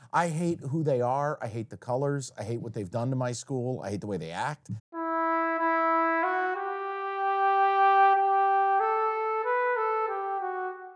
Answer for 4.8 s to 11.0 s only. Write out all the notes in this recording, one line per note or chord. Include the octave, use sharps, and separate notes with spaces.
E4
E4
F#4
G4
G4
A4
B4
A4
G4
F#4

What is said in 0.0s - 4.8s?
I hate who they are. I hate the colors. I hate what they've done to my school. I hate the way they act.